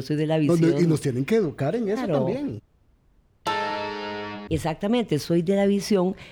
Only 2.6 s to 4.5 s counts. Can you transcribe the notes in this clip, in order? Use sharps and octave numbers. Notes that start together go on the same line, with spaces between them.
G#3 D#4 A4